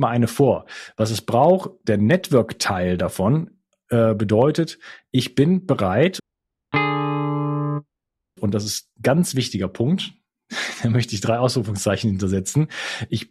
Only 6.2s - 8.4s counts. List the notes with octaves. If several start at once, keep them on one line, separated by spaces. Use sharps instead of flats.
D3 G#4